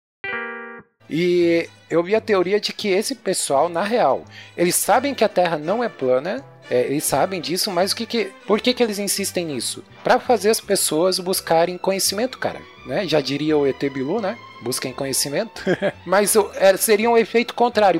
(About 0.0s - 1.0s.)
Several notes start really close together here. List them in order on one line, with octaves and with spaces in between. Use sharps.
G4 B4 A#3